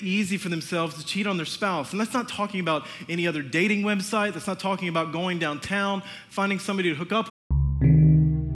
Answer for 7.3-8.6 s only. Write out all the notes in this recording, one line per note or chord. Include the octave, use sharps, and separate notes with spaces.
C#2
C3 D#3